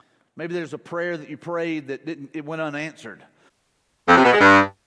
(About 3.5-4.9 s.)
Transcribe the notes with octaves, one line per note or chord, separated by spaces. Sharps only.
F2
C3
B2
G#3
G2